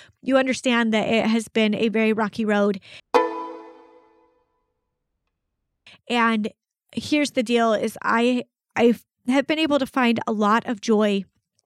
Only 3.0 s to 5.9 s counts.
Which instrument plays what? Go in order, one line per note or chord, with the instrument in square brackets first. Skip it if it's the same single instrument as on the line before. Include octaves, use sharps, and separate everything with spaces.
[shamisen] E4 A4 B4